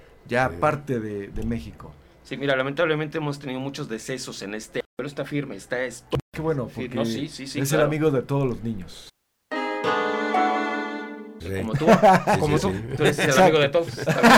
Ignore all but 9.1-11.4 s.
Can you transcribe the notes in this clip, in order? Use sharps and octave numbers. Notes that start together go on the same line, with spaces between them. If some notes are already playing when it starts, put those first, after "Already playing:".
C4 D#4 G#4 D#5
G#3 A3 B3 D4
E4 F#4 F#5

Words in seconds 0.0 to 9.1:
ya Sí. parte de, de México. Sí, mira, lamentablemente hemos tenido muchos decesos en este, pero está firme, está esto, Qué bueno, Sí, porque no, sí, sí, sí, es claro. el amigo de todos los niños.